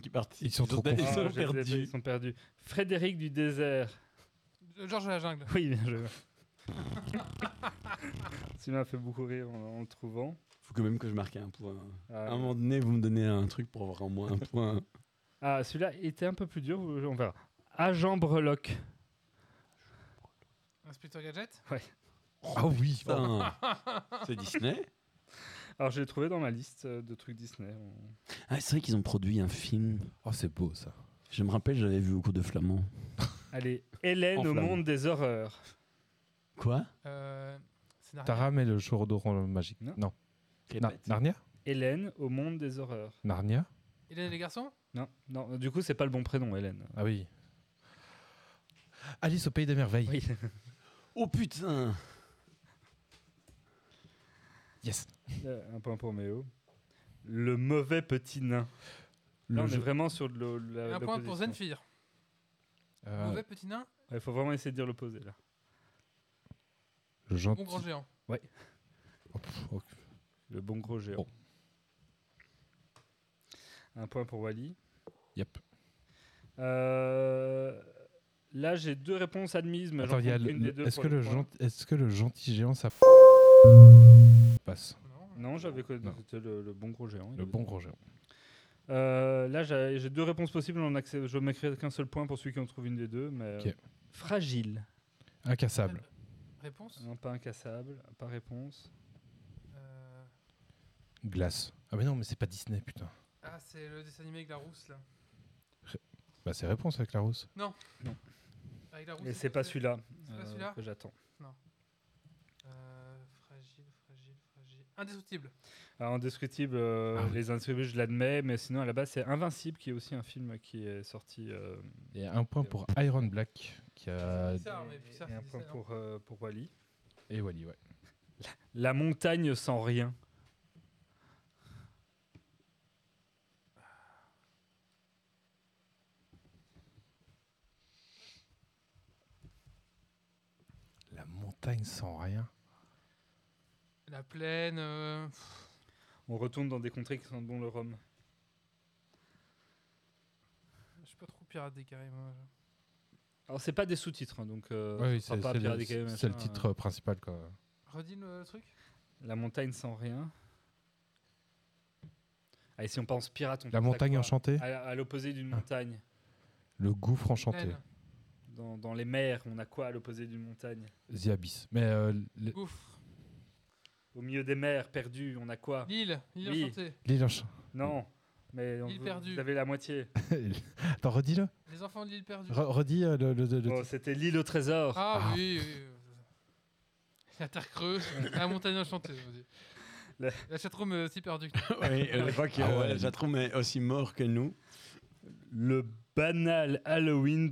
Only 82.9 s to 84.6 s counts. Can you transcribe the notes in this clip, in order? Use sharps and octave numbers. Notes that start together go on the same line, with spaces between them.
C5
A#2